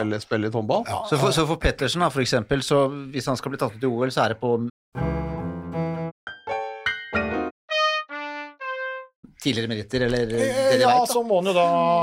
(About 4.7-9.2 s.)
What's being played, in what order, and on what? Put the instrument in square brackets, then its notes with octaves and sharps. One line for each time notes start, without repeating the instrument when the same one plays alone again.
[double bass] C#2 E3
F2
E3
[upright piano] G6
A4 C#5 G5
F#6 G6 A#6 C7 F#7
D#1 A3 D5 F6 A#6 D#7
C4 D#4 F4 F#4 A#4
[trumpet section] D#5
D4
C5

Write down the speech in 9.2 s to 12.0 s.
tidligere meritter, eller det de Ja, vet, så må han jo da